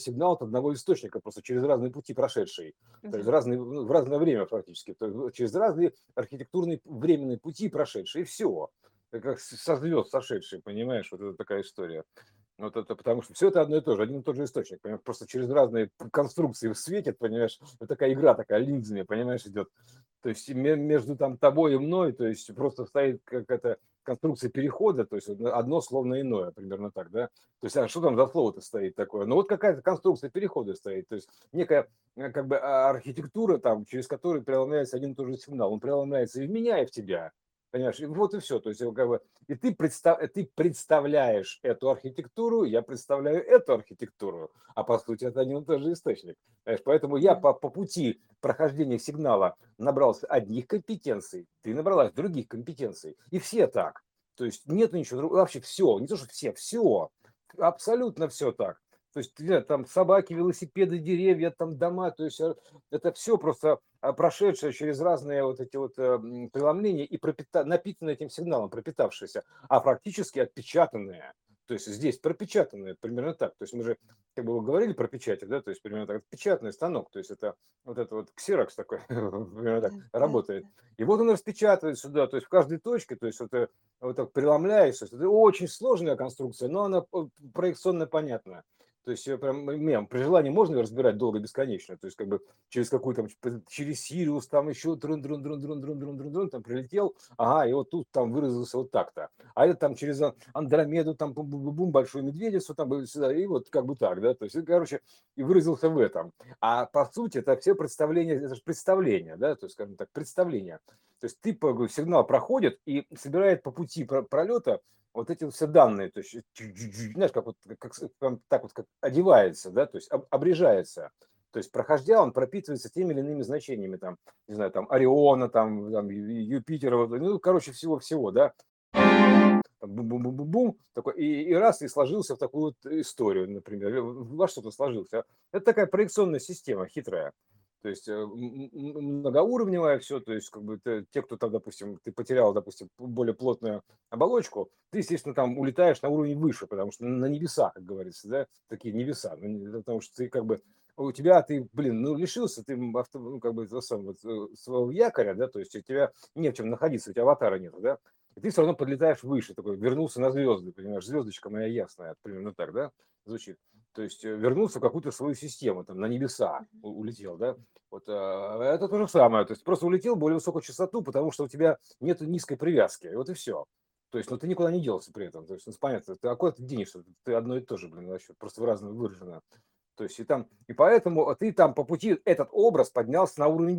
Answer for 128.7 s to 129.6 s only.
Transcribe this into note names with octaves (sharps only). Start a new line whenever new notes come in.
G3 G#3 C4 D4 F4 G4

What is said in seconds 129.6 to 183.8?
бум-бум-бум-бум, такой, и, и раз, и сложился в такую вот историю, например, во что-то сложился. Это такая проекционная система хитрая то есть э, многоуровневое все, то есть как бы ты, те, кто там, допустим, ты потерял, допустим, более плотную оболочку, ты, естественно, там улетаешь на уровень выше, потому что на небеса, как говорится, да, такие небеса, ну, потому что ты как бы у тебя ты, блин, ну лишился ты авто, ну, как бы сам, вот, э, своего якоря, да, то есть у тебя не в чем находиться, у тебя аватара нет, да, и ты все равно подлетаешь выше, такой вернулся на звезды, понимаешь, звездочка моя ясная, примерно так, да, звучит то есть э, вернулся в какую-то свою систему, там, на небеса улетел, да, вот а, это то же самое, то есть просто улетел более высокую частоту, потому что у тебя нет низкой привязки, и вот и все. То есть, ну ты никуда не делся при этом, то есть, ну, понятно, ты, а куда ты денешься, ты одно и то же, блин, вообще, просто в разную выражено. То есть, и там, и поэтому ты там по пути этот образ поднялся на уровень